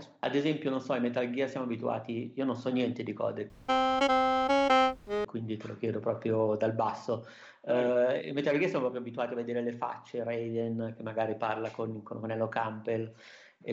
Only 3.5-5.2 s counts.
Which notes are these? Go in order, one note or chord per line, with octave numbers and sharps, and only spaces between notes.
C4
C#4
C4
C#4
C4
G#3